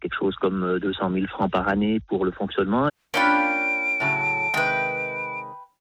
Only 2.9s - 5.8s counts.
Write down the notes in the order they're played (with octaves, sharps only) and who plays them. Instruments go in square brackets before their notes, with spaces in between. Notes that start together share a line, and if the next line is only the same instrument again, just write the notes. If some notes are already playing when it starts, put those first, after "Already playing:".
[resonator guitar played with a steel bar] A#3 D4 F4 [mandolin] C#4 G5 B5 [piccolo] D7
[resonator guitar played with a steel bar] A2 C#3 F#3
[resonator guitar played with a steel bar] C3 D#3 G#3 [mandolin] B4 G5